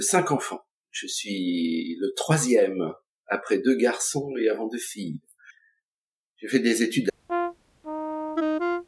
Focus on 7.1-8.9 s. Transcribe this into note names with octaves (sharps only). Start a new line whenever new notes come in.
F4
D#4
E4
D#4
F4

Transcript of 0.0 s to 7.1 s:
cinq enfants. Je suis le troisième après deux garçons et avant deux filles. J'ai fait des études